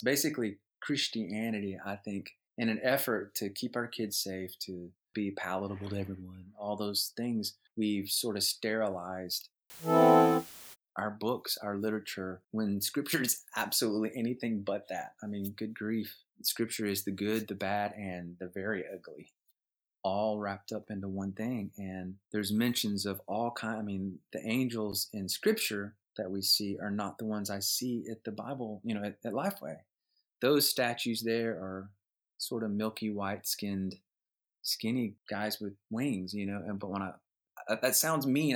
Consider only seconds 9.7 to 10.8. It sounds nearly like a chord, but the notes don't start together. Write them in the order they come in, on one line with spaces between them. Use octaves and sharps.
E3 A4 C4 E4 B3